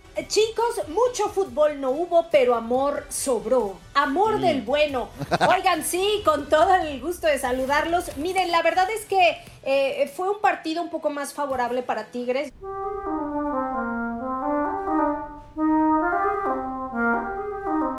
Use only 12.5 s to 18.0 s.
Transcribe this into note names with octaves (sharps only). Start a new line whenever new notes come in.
G4
G#4
G4
D#4
D4
D4
D4
C4
A#3
C4
D4
G4
G4
D#4
D4
D#4
F4
G4
G#4
G4
C4
A#3
G4
G#4
G4
D#4
C4